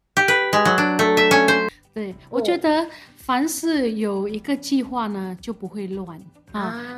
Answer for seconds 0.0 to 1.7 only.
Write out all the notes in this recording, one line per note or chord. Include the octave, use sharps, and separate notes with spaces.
G4
B4
G#3
F#3
D4
A3
E5
C#4
C5